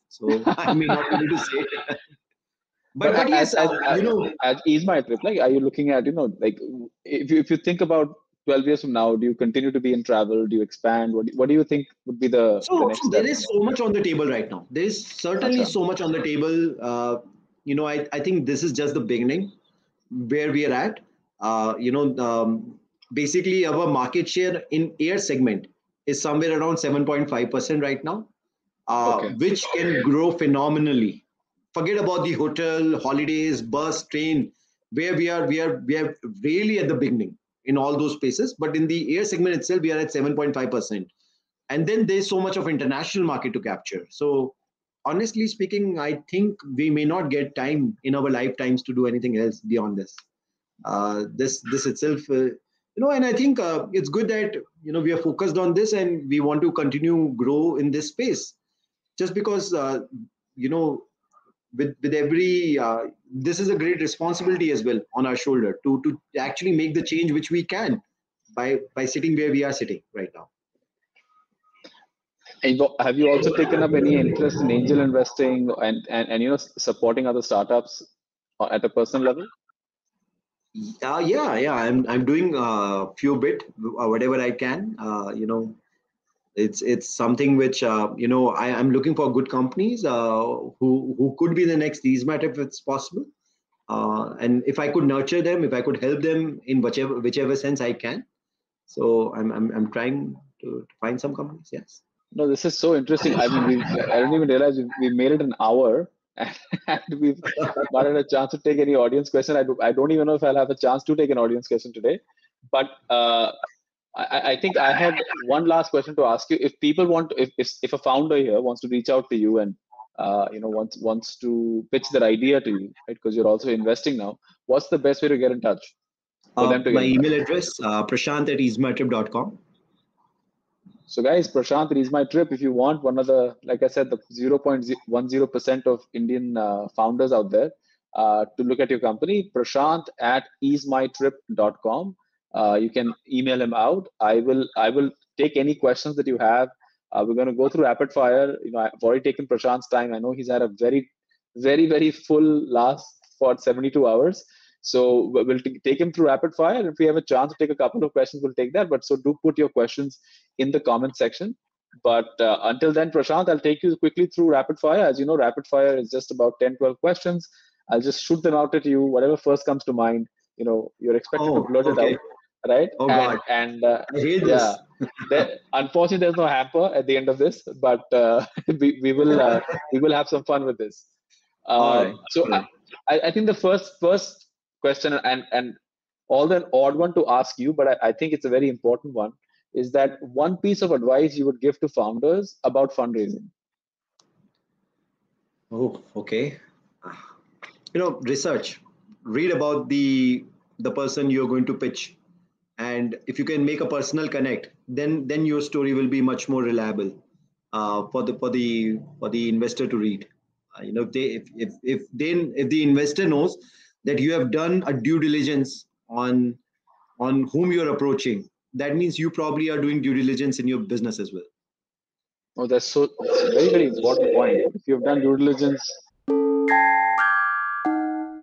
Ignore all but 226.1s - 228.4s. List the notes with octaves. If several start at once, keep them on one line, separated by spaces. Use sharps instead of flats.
C#4 A4
G5 A5 G#6 A#6 C7
D6 F6 G6 G#6
D#4 F#5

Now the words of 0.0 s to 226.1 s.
So I may not be able to say. but, but, but yes, as, as, you know, as EaseMyTrip, like, are you looking at you know, like, if you, if you think about 12 years from now do you continue to be in travel? Do you expand? What do, what do you think would be the, so, the so there is so much on the table right now. There is certainly so much on the table. Uh, you know I, I think this is just the beginning where we are at. Uh, you know um, basically our market share in air segment is somewhere around 7.5% right now uh, okay. which can grow phenomenally forget about the hotel holidays bus train where we are we are we are really at the beginning in all those spaces. But in the air segment itself, we are at 7.5%. And then there's so much of international market to capture. So honestly speaking, I think we may not get time in our lifetimes to do anything else beyond this. Uh, this this itself, uh, you know, and I think uh, it's good that you know we are focused on this and we want to continue grow in this space. Just because uh, you know with with every uh, this is a great responsibility as well on our shoulder to to actually make the change which we can by by sitting where we are sitting right now have you also taken up any interest in angel investing and and, and you know supporting other startups at a personal level uh, yeah yeah i'm i'm doing a uh, few bit uh, whatever i can uh, you know it's it's something which uh, you know I am looking for good companies uh, who who could be the next EaseMart if it's possible, uh, and if I could nurture them, if I could help them in whichever whichever sense I can. So I'm I'm, I'm trying to, to find some companies. Yes. No, this is so interesting. I mean, we, I didn't even realize we made it an hour and we've not had a chance to take any audience question. I, do, I don't even know if I'll have a chance to take an audience question today. But uh, I, I, think I had one last question to ask you. If people want, to, if, if if a founder here wants to reach out to you and uh, you know wants wants to pitch their idea to you, right? Because you're also investing now. What's the best way to get in touch? Uh, my email address uh, prashant at easemytrip.com. So guys, Prashant at EaseMyTrip. If you want one of the, like I said, the 0.10% of Indian uh, founders out there uh, to look at your company, Prashant at easemytrip.com uh, you can email him out. I will I will take any questions that you have. Uh, we're going to go through rapid fire. You know, I've already taken Prashant's time. I know he's had a very, very, very full last for 72 hours. So we'll take him through rapid fire. If we have a chance to take a couple of questions, we'll take that. But so do put your questions in the comment section. But uh, until then, Prashant, I'll take you quickly through rapid fire. As you know, rapid fire is just about 10, 12 questions. I'll just shoot them out at you, whatever first comes to mind. You know, you're expected oh, to blurt okay. it out right? Oh God! And, uh, yeah, there, unfortunately, there's no hamper at the end of this, but uh, we, we will uh, we will have some fun with this. Right. Um, so I, I think the first first question and and all the odd one to ask you, but I, I think it's a very important one. Is that one piece of advice you would give to founders about fundraising? Oh, okay. You know, research. Read about the the person you're going to pitch and if you can make a personal connect then then your story will be much more reliable uh, for the for the for the investor to read uh, you know if they if, if if then if the investor knows that you have done a due diligence on on whom you're approaching that means you probably are doing due diligence in your business as well oh that's so that's a very very important point if you've done due diligence